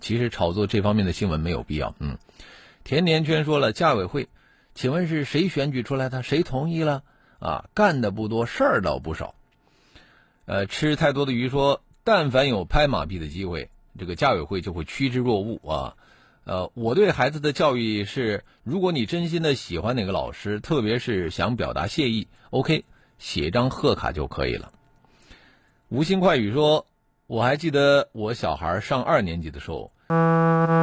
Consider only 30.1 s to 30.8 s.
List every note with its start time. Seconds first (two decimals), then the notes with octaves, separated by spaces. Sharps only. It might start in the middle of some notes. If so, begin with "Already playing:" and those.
Already playing: E3
30.66 E3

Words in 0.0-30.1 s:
其实炒作这方面的新闻没有必要。”嗯，甜甜圈说了：“驾委会，请问是谁选举出来的？谁同意了？啊，干的不多，事儿倒不少。”呃，吃太多的鱼说，但凡有拍马屁的机会，这个家委会就会趋之若鹜啊。呃，我对孩子的教育是，如果你真心的喜欢哪个老师，特别是想表达谢意，OK，写张贺卡就可以了。无心快语说，我还记得我小孩上二年级的时候，